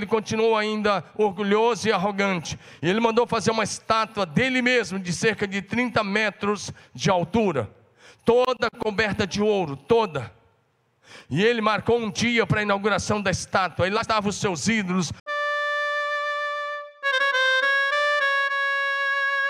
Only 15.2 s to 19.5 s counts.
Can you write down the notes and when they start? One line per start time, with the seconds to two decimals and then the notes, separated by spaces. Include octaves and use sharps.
15.28 D5
17.04 C#5
17.12 C5
17.20 C#5
17.33 C5
17.62 C#5
17.91 D5
18.20 C#5
18.50 C#5